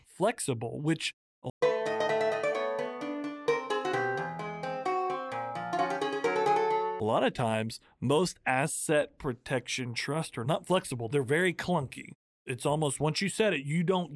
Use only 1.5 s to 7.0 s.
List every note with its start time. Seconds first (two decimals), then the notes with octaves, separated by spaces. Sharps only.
1.62 A3 B4
1.86 A2 D#5
2.00 D#5
2.09 A3 E5
2.21 E5
2.32 A3 D#5
2.43 D5
2.55 B3 C#5
2.79 B3
3.01 D4
3.24 D4
3.48 C4 A#4
3.70 C4 G#4
3.85 F#4
3.93 B2 G4
4.17 E2
4.39 G#3
4.63 C4
4.85 C4 F#4
5.10 C4
5.32 A#2
5.55 F3
5.73 F4
5.79 C#4 F#4
5.90 G4
6.01 C#4 G#4
6.13 G#4
6.24 F#3 A#4
6.36 A4
6.46 F#3 G#4
6.56 A4
6.70 F#3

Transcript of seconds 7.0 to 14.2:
lot of times most asset protection trusts are not flexible. They're very clunky. It's almost once you said it, you don't